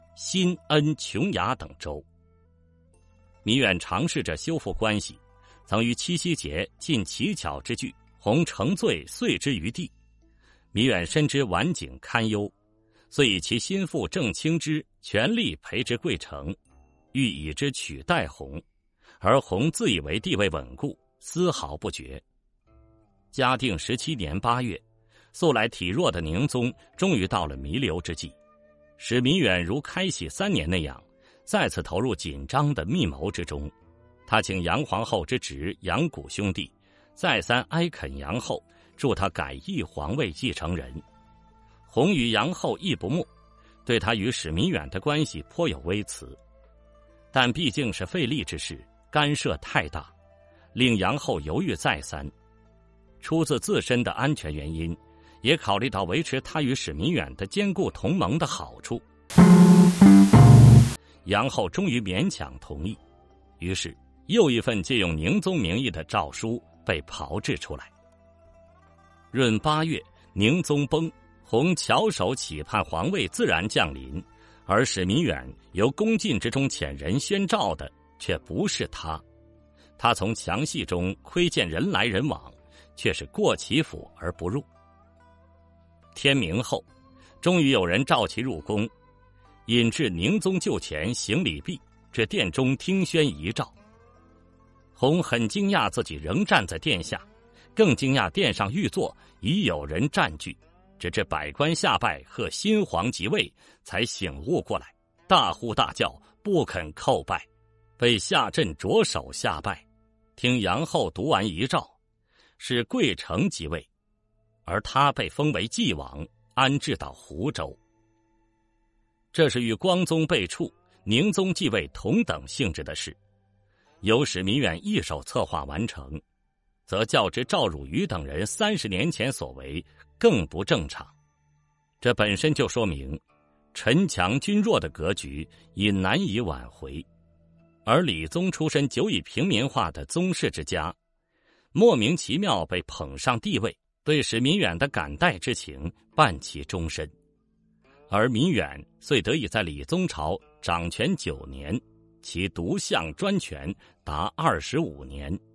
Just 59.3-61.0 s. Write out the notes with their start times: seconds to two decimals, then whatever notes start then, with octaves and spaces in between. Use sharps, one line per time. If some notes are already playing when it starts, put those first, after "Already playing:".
59.38 F3 F#3 G#3
60.01 G3 D4
60.33 C#2 A#2 D3 G#3